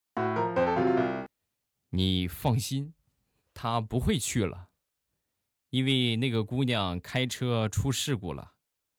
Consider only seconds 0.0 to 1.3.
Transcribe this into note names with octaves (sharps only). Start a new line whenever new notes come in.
A2 F#4
F3 A#4
F2 C5
A4
C3 F#3 F4
F4
C2